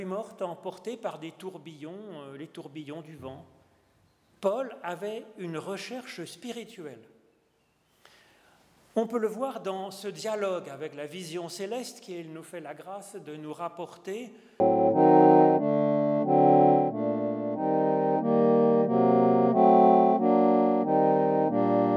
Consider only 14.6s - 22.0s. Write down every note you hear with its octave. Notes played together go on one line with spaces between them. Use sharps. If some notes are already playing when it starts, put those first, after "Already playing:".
Already playing: A2 F#3 C4
D#3 F#3 C4 D#4
D3 A3 D4
D3 F#3 C4
A#2 A3 D4
D#3 G3 C4 D#4
D#3 G3 A#3
C3 F#3 A#3
F#3 A3 C4
F#3 A#3 D4
D#3 G3 C4 D#4
A#2 G3 A#3 D4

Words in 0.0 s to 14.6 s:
morte emportée par des tourbillons, euh, les tourbillons du vent. Paul avait une recherche spirituelle. On peut le voir dans ce dialogue avec la vision céleste qu'il nous fait la grâce de nous rapporter